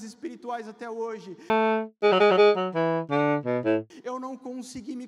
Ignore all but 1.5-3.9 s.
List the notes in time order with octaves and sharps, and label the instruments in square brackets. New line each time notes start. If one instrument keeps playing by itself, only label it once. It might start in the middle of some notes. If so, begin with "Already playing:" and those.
Already playing: [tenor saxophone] A3
G#3
F#3
G#3
F#3
G#3
F#3
E3
D3
B2
A2